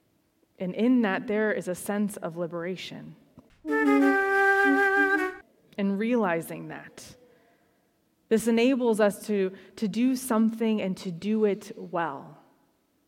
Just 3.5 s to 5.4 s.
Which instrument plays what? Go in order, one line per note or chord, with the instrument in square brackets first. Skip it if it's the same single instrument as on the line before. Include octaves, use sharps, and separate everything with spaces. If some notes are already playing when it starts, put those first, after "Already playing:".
[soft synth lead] D#4
[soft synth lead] D4 [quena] A4
[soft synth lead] D4
[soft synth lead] C#4 [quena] G#4
[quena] G4
[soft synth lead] C#4
D4
D#4
[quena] F#4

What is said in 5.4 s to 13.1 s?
And realizing that, this enables us to, to do something and to do it well.